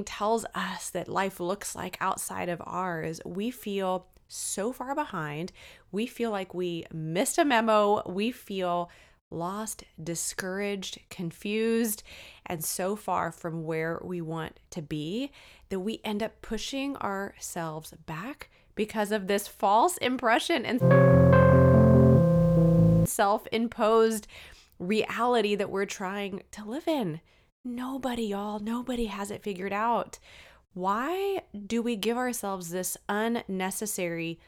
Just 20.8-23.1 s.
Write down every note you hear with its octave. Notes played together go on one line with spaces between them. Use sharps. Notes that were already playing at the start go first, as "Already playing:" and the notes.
Already playing: C3 F3 C5
C3 C#5
F2
F2 C5
C3
A3
C3
E3
A1
E3
A1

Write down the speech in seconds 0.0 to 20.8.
tells us that life looks like outside of ours, we feel so far behind. We feel like we missed a memo. We feel lost, discouraged, confused, and so far from where we want to be that we end up pushing ourselves back because of this false impression and